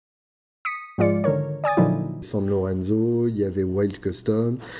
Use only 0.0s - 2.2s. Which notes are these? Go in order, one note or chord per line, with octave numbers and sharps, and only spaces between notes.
D#6 B6 C#7
G#2 F3 G#3 F4 D5 C#7
D3 D#3 A#4 C#5
D5 G#5 D#6 A6
A#2 D3 F3 F#3 D#4 E4